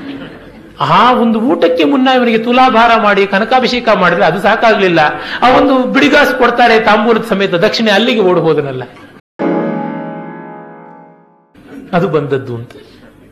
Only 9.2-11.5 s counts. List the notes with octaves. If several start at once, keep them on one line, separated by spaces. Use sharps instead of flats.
E3 F3 G#3 A#3 C#4 D#4